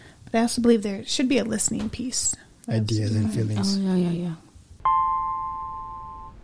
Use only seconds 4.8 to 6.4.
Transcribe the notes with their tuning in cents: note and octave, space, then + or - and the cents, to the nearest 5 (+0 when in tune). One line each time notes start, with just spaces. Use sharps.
A5 +0 C6 +0